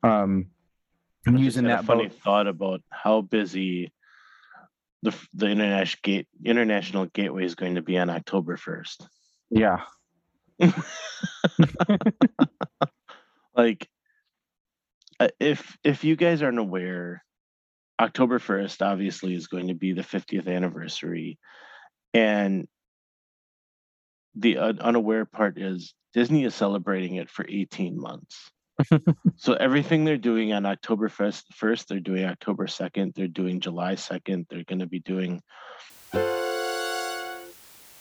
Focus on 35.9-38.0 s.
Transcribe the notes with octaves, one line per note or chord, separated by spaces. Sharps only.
F4 A4 C5 C#5 F5 F#5